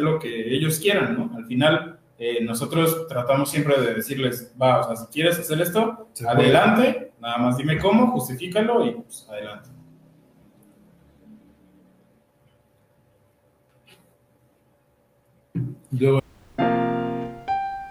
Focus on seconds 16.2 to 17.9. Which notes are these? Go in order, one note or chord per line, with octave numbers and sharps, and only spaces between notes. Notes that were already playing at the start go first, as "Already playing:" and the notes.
C3 F3 A#3 F5
G5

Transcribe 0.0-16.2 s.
lo que ellos quieran, ¿no? Al final eh, nosotros tratamos siempre de decirles, va, o sea, si quieres hacer esto, Se puede. adelante, nada más dime cómo, justifícalo y pues adelante. Luego